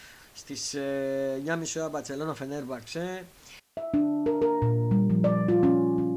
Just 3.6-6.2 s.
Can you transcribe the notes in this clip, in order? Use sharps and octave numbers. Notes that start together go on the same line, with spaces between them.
E5
D4
A#4
A#4
A#2
G3
F3
D5
F4
C#4
C#4